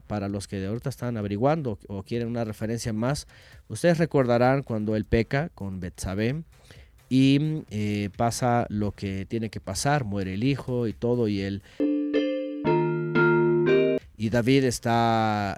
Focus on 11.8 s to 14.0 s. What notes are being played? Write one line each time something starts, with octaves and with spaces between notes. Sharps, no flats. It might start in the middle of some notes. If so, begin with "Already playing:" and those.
Already playing: D4 A4 C5
D4 A4 C5
D#3 A#3 F4 A4
D#3 A#3 F4 A4
C4 G4 A#4 D#5